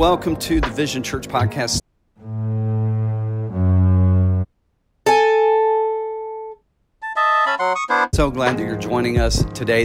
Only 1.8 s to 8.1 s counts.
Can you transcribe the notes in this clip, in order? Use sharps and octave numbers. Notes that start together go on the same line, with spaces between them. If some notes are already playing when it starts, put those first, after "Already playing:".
A2
F#2
A4 G#5
A5
D#5 E5 A5
C#4 E5 A5 B5
F#3 F#5 C6
C#6 D#6
B3 D4 E4 C5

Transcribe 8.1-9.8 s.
So glad that you're joining us today.